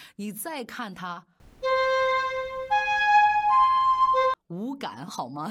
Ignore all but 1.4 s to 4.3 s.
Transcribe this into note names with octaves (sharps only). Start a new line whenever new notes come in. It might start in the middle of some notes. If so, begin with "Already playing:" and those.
C5
G#5
C6
C5